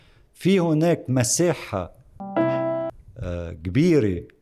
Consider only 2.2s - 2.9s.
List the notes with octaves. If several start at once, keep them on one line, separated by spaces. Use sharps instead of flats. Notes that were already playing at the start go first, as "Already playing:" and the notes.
Already playing: G3
C3 E4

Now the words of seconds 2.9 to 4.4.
آه، كبيرة